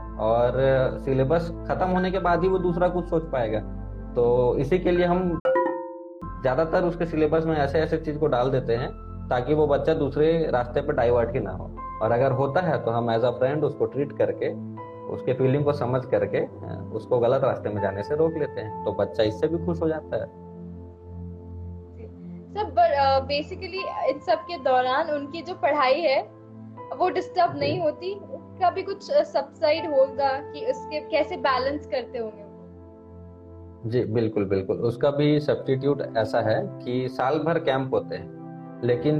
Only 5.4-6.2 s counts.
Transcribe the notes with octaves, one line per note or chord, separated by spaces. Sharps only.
C5
F4
E4